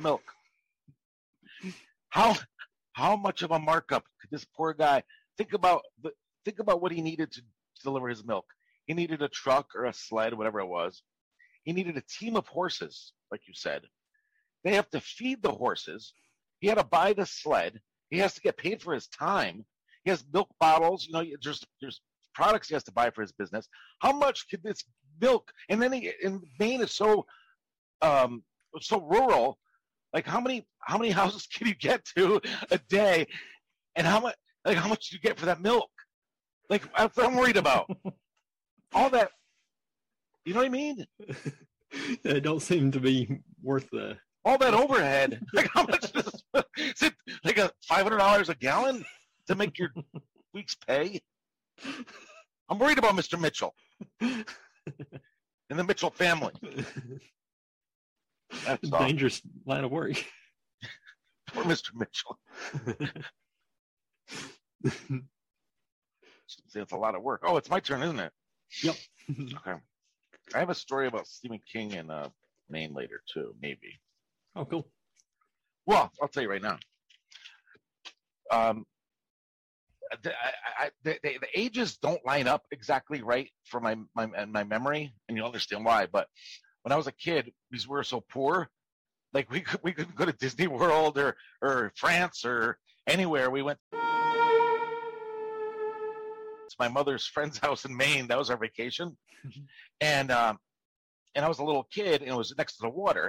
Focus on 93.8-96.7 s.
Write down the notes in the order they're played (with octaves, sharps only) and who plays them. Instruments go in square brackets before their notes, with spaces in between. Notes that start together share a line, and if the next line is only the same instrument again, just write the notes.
[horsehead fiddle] A#4
A4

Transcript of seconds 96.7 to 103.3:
to my mother's friend's house in Maine. That was our vacation, and um, and I was a little kid, and it was next to the water.